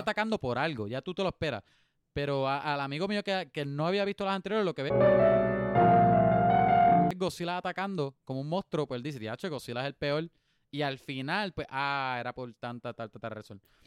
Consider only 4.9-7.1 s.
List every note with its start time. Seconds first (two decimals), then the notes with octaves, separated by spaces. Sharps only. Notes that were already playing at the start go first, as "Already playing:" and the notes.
Already playing: C2 B2 G#4 C#5
5.00 D5
5.19 E5
5.75 C2 A#2 F3 F5
6.12 E5
6.32 F5
6.50 F#5
6.68 F5
6.88 D3 F3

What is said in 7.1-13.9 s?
es Godzilla atacando como un monstruo, pues él dice, diacho, Godzilla es el peor. Y al final, pues, ah, era por tanta, tal, tal, tal razón.